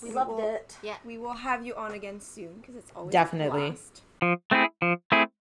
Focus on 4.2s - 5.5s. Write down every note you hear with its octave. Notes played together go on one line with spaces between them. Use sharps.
F3
A3 C4 E4 G#4
F3
A3 C4 E4 G#4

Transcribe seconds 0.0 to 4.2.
We We loved will- it. Yeah. We will have you on again soon because it's always Definitely. A blast.